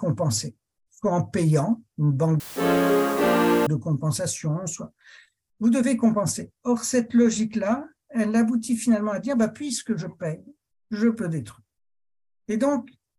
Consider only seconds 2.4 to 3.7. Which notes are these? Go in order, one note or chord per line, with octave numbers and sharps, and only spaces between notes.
F3 G#3 C#4 A4
G#4
F3 A#3 D4 G4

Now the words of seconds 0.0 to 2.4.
compenser, soit en payant une banque